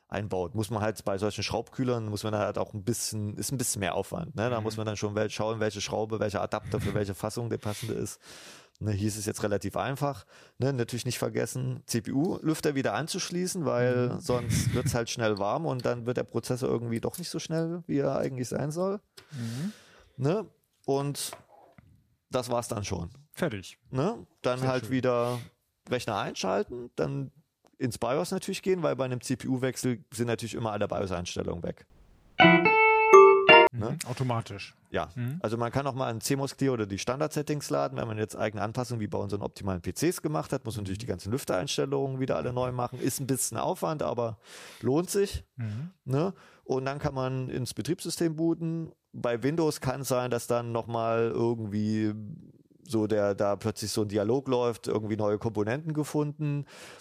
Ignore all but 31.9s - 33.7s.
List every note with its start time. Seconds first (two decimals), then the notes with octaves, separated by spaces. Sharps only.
32.40 F3 E4 F#5
32.65 A4
33.13 G4 D6
33.49 F4 A#4 D#5 F5 A#5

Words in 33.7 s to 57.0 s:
Mhm, ne? Automatisch. Ja, mhm. also man kann auch mal einen CMOS Clear oder die Standard-Settings laden. Wenn man jetzt eigene Anpassungen wie bei unseren optimalen PCs gemacht hat, muss man natürlich die ganzen Lüftereinstellungen wieder alle neu machen. Ist ein bisschen Aufwand, aber lohnt sich. Mhm. Ne? Und dann kann man ins Betriebssystem booten bei Windows kann es sein, dass dann nochmal irgendwie so der da plötzlich so ein Dialog läuft, irgendwie neue Komponenten gefunden.